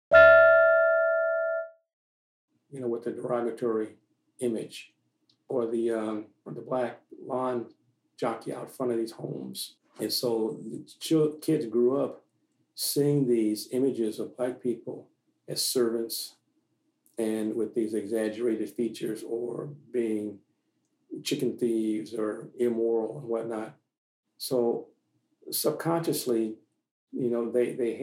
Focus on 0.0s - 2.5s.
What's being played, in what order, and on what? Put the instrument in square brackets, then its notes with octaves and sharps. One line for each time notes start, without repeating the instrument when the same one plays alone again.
[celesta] D5 E5 F6 A6